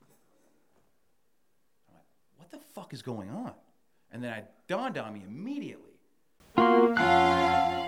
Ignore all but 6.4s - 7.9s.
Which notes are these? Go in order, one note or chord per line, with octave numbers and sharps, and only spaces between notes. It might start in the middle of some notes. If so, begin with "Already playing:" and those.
A#3 B3 F4 F#4 A#4 F5 C6
F2 C#4 F4 F5 F#5 A5 E6 F#6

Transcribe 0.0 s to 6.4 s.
I'm like, "What the fuck is going on?" And then it dawned on me immediately